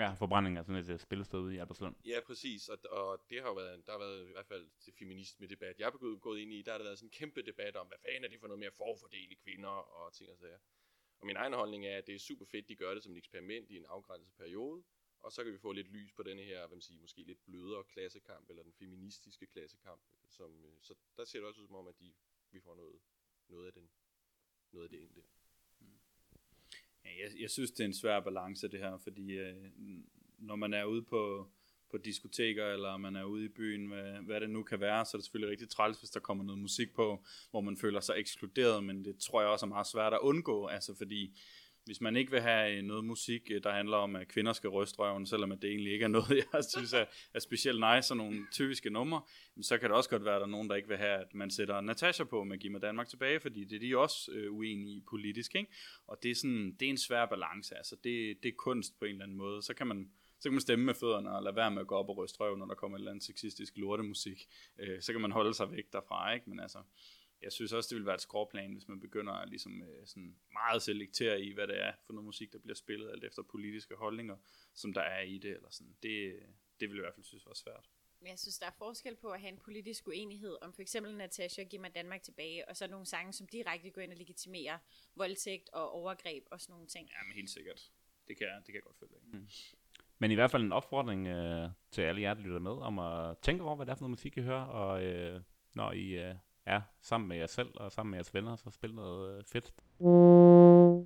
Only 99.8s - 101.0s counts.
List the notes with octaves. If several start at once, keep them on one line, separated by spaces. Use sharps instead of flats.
F3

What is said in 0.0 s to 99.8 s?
Ja, forbrænding er sådan et øh, spillested ude i Albertslund. Ja, præcis, og, og det har jo været, der har været i hvert fald til feminisme-debat, jeg er begyndt gået ind i, der har der været sådan en kæmpe debat om, hvad fanden er det for noget med at forfordele kvinder og ting og sager. Og min egen holdning er, at det er super fedt, de gør det som et eksperiment i en afgrænset periode, og så kan vi få lidt lys på denne her, hvad man siger, måske lidt blødere klassekamp, eller den feministiske klassekamp. Som, øh, så der ser det også ud som om, at de, vi får noget, noget af den, noget af det ind der. Ja, jeg, jeg synes, det er en svær balance, det her, fordi øh, når man er ude på, på diskoteker, eller man er ude i byen, hvad, hvad det nu kan være, så er det selvfølgelig rigtig træls, hvis der kommer noget musik på, hvor man føler sig ekskluderet, men det tror jeg også er meget svært at undgå, altså fordi hvis man ikke vil have øh, noget musik, øh, der handler om, at kvinder skal ryste røven, selvom at det egentlig ikke er noget, jeg synes er, er specielt nice, sådan nogle typiske numre, så kan det også godt være, at der er nogen, der ikke vil have, at man sætter Natasha på med Giv mig Danmark tilbage, fordi det er de også øh, uenige i politisk, ikke? Og det er, sådan, det er en svær balance, altså det, det er kunst på en eller anden måde. Så kan man så kan man stemme med fødderne og lade være med at gå op og ryste røven, når der kommer et eller andet sexistisk lortemusik. Øh, så kan man holde sig væk derfra, ikke? Men altså, jeg synes også, det vil være et skråplan, hvis man begynder at ligesom, øh, sådan meget selektere i, hvad det er for noget musik, der bliver spillet, alt efter politiske holdninger, som der er i det. Eller sådan. Det, det vil jeg i hvert fald synes var svært. Men jeg synes, der er forskel på at have en politisk uenighed om for eksempel Natasha giver mig Danmark tilbage, og så nogle sange, som direkte går ind og legitimerer voldtægt og overgreb og sådan nogle ting. Ja, men helt sikkert. Det kan, det kan jeg godt følge. Mm. Men i hvert fald en opfordring øh, til alle jer, der lytter med, om at tænke over, hvad det er for noget musik, I hører, og øh, når I øh, er sammen med jer selv og sammen med jeres venner, så spil noget øh, fedt.